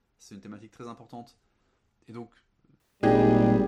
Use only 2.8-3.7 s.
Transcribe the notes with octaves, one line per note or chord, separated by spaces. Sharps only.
G#1 A#2 G3 D4 D#4 G4 G#4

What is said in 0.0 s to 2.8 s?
C'est une thématique très importante. Et donc,